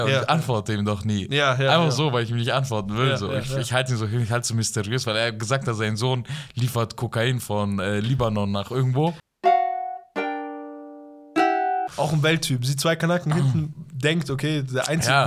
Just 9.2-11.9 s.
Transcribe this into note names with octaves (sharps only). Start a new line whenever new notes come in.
F#4 F5 F#5
D4 A#4 G5
E4 G4 F#5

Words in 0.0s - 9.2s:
Und Ja. ich antworte ihm doch nie. Ja, ja, Einfach ja. so, weil ich ihm nicht antworten will. Ja, so. ja, ich ja. ich halte ihn so, ich halte so mysteriös, weil er gesagt hat, sein Sohn liefert Kokain von äh, Libanon nach irgendwo.